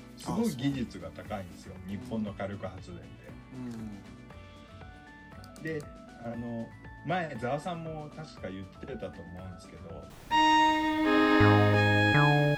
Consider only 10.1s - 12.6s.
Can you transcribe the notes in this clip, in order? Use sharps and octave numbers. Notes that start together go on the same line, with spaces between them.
D#4 A#5
C4 G#4
G#2
G#5
D3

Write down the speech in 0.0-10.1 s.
すごい技術が高いんですよ日本の火力発電って。うん。であの前ざわさんも確か言ってたと思うんですけど、ん。